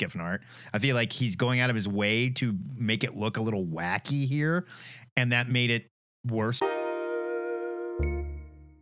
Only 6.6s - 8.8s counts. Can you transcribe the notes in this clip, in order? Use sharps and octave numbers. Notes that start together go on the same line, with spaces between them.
D#4 F4 G4 A#4 A#5
D2 C#7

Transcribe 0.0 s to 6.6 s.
Giffen art. I feel like he's going out of his way to make it look a little wacky here, and that made it worse